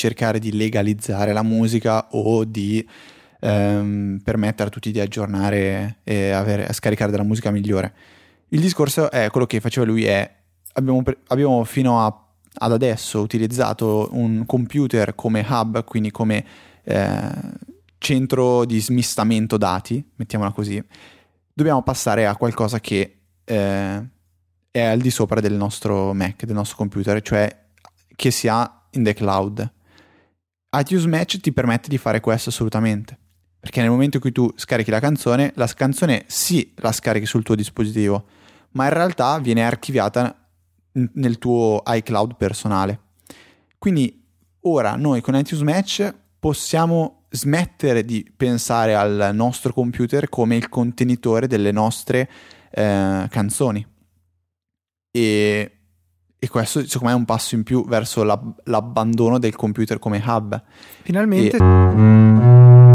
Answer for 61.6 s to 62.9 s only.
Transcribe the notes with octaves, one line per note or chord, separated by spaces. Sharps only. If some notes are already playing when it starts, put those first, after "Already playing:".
Already playing: F#2
A2
B2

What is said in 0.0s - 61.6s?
cercare di legalizzare la musica o di ehm, permettere a tutti di aggiornare e avere, scaricare della musica migliore. Il discorso è quello che faceva lui è abbiamo, abbiamo fino a, ad adesso utilizzato un computer come hub, quindi come eh, centro di smistamento dati, mettiamola così. Dobbiamo passare a qualcosa che eh, è al di sopra del nostro Mac, del nostro computer, cioè che sia in the cloud. iTunes Match ti permette di fare questo assolutamente. Perché nel momento in cui tu scarichi la canzone, la canzone sì la scarichi sul tuo dispositivo, ma in realtà viene archiviata nel tuo iCloud personale. Quindi ora noi con iTunes Match possiamo smettere di pensare al nostro computer come il contenitore delle nostre eh, canzoni. E e questo secondo me è un passo in più verso l'ab- l'abbandono del computer come hub. Finalmente e...